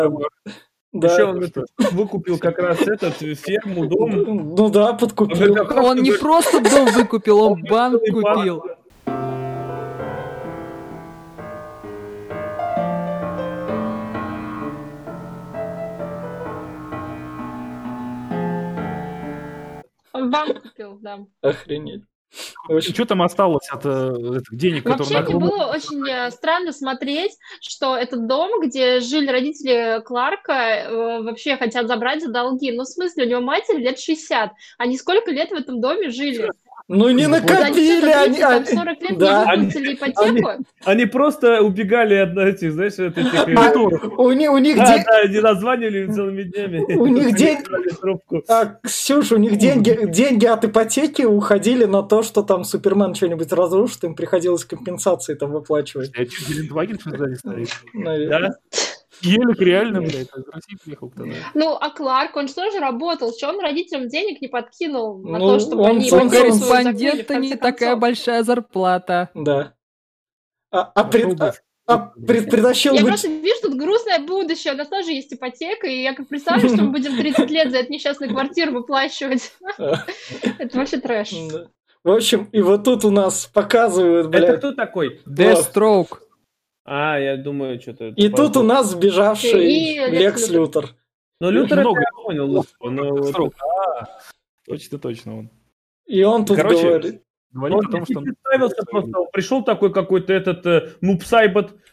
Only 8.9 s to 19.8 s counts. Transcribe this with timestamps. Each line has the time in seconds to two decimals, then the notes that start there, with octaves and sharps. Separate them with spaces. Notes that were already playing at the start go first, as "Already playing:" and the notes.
9.07 C3 F4
9.29 F4
9.52 E1 F4
9.69 B4
9.76 A4
9.99 D2 C5
10.08 B4
10.17 C5
10.45 E3
10.91 E3
11.38 A1
11.83 G#2
12.30 A1
12.59 F5
12.68 E5
12.76 F3 D5
13.07 D5
13.22 B1
13.38 C5
13.68 A2 D5
14.14 B1
14.62 D3
15.07 F1
15.53 F2 E5
15.77 E5
15.99 F1 D5
16.23 B4
16.40 B4
16.45 B1 A4
16.92 B1
17.39 B2
17.85 B2
18.31 F3 G#4
18.77 D2
19.23 D3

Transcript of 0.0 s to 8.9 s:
Еще Да. он это, выкупил как раз этот ферму, дом. Ну да, подкупил. Он не просто дом выкупил, он банк купил.